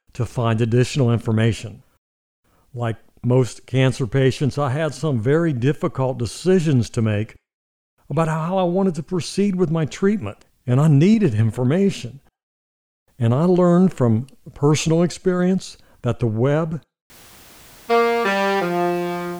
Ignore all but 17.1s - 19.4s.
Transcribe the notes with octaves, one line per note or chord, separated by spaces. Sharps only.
A#3
G3
F3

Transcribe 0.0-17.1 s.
to find additional information. Like most cancer patients, I had some very difficult decisions to make about how I wanted to proceed with my treatment, and I needed information. And I learned from personal experience that the web,